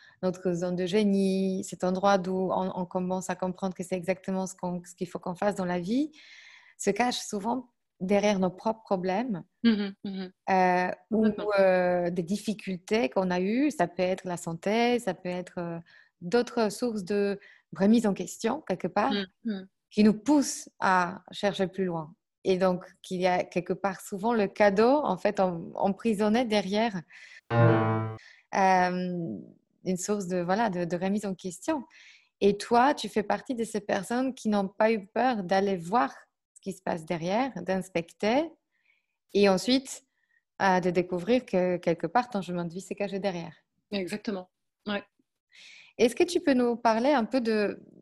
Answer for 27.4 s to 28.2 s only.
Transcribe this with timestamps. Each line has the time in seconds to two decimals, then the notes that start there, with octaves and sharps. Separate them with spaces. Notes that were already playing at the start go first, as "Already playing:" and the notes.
27.51 A#2
27.59 E3
27.68 A2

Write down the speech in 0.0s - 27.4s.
notre zone de génie, cet endroit d'où on, commence à comprendre que c'est exactement ce qu'il faut qu'on fasse dans la vie, se cache souvent derrière nos propres problèmes mmh mmh euh, ou euh, des difficultés qu'on a eues. Ça peut être la santé, ça peut être d'autres sources de remise en question, quelque part, mmh, qui nous poussent à chercher plus loin et donc qu'il y a quelque part souvent le cadeau en fait emprisonné derrière